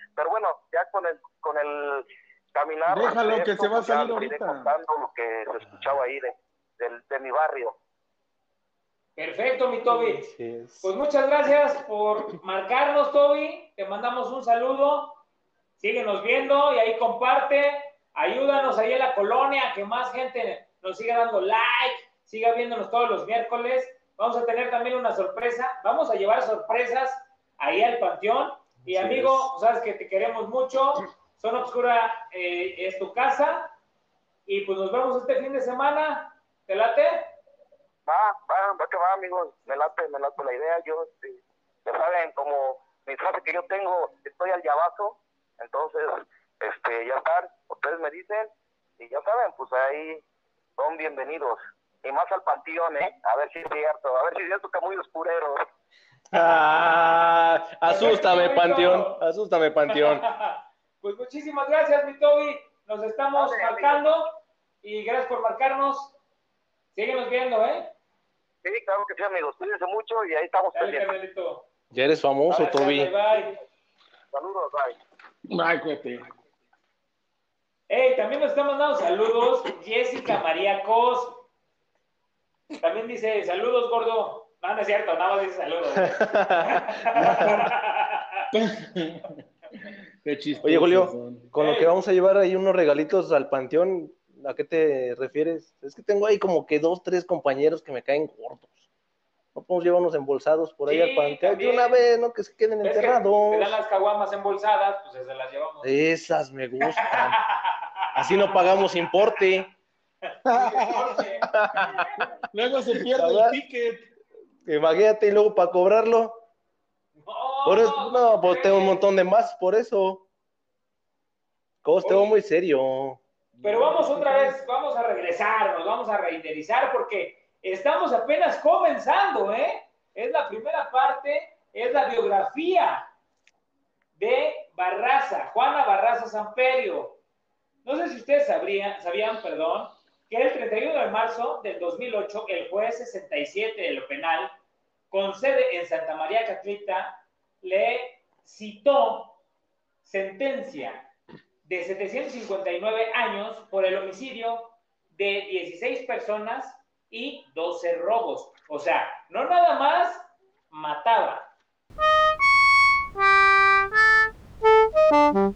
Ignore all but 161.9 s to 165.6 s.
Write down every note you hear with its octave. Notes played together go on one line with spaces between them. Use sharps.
D#5
C#6
G4
A4
A4
D#5
D4
G3